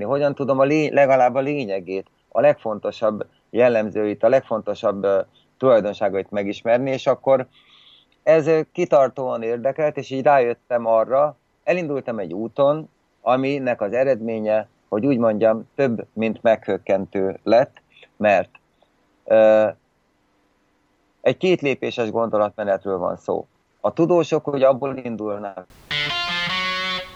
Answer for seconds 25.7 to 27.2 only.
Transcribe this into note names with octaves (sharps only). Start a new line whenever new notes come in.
D3
F4
F3
F#3